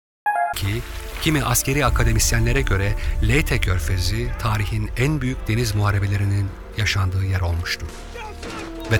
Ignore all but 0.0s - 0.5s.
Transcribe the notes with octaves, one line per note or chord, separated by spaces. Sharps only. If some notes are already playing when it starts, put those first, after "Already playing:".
G#5
F5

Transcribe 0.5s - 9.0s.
ki kimi askeri akademisyenlere göre Leyte Körfezi tarihin en büyük deniz muharebelerinin yaşandığı yer olmuştu. Ve